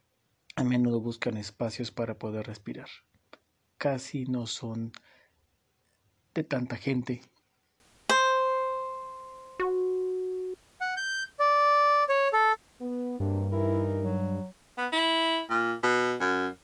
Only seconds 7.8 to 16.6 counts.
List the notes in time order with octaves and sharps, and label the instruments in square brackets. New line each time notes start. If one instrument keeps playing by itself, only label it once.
[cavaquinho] C5
[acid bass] F#4
[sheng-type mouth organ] F#5
G6
D5
C#5
A4
[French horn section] B3
[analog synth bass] G2 [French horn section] C3 F#3 A#3 [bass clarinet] D4
[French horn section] E3 D#4 A#4 [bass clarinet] E4
[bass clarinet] F#3
[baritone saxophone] B3
E4
A#2
B2
F#2